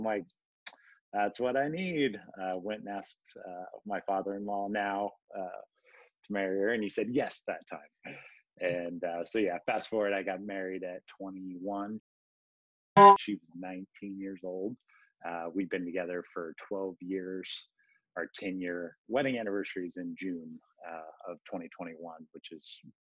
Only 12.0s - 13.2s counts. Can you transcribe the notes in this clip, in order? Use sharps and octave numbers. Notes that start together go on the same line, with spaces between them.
G3